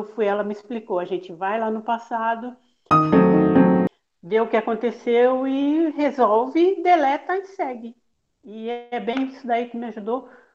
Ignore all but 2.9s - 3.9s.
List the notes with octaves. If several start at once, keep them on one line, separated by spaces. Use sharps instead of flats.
D#3 D#6
F#3 A3 C4
D#3
F#3 A3 C4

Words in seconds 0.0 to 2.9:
fui, ela me explicou, a gente vai lá no passado,